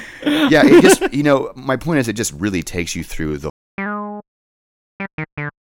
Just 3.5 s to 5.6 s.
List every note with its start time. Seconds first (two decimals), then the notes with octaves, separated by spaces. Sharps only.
3.78 G3
3.86 G#3
5.00 G3
5.18 D#3
5.38 D3